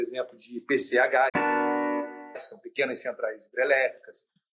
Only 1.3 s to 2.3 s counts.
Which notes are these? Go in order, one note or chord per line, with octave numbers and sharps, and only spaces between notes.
B3 D4 F#4 A#4 A5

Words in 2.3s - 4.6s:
que são pequenas centrais hidrelétricas.